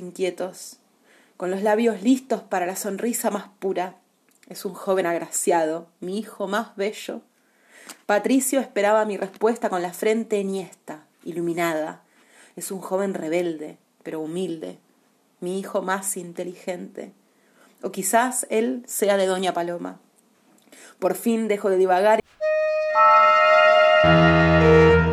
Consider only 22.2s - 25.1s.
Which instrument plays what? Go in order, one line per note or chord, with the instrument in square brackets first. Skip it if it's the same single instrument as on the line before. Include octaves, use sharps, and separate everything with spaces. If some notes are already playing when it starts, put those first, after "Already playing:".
[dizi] D#5
[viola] F5 [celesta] A5 C#6 E6
[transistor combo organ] E2
[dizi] A#4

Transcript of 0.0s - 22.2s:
inquietos con los labios listos para la sonrisa más pura. Es un joven agraciado, mi hijo más bello. Patricio esperaba mi respuesta con la frente enhiesta, iluminada. Es un joven rebelde, pero humilde, mi hijo más inteligente. O quizás él sea de Doña Paloma. Por fin dejo de divagar